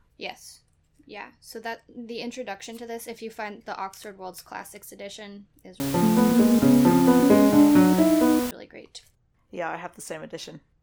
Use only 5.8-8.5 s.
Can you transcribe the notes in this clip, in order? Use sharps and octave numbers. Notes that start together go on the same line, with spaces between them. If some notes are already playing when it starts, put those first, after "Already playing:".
Already playing: C#3
F3
A3
B3
A#3
G#3
C#3 B3
F3
C4
B3
C#4
G#3
D3 D4
F#3
D#4 E4
B3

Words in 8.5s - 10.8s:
really great. Yeah, I have the same edition.